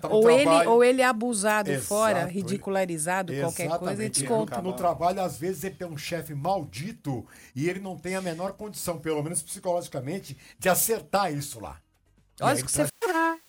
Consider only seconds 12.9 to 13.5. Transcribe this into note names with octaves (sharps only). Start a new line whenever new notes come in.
A#4
F#4
E4